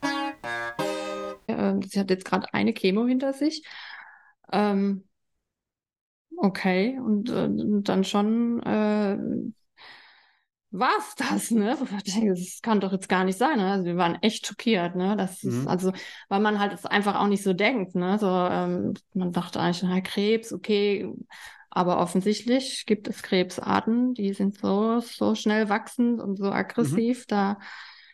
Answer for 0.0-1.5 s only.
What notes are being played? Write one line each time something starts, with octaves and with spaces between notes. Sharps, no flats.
C#4 D#4
A#2
G3 D#4 C5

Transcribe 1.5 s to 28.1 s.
äh, sie hat jetzt gerade eine Chemo hinter sich. Ähm, okay, und, äh, und dann schon äh, war's das, ne? Das kann doch jetzt gar nicht sein. Ne? Also wir waren echt schockiert, ne? Das ist, mhm. also, weil man halt es einfach auch nicht so denkt, ne? So, ähm, man dachte eigentlich, na, Krebs, okay, aber offensichtlich gibt es Krebsarten, die sind so, so schnell wachsend und so aggressiv, mhm. da